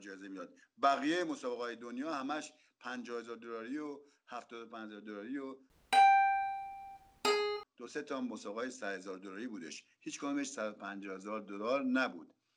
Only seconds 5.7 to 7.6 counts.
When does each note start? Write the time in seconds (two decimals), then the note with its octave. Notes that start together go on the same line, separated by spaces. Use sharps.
5.93 G5
7.25 G#4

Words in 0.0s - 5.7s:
جایزه می‌داد. بقیه مسابقات دنیا همش 50 هزار دلاری و 75 هزار دلاری و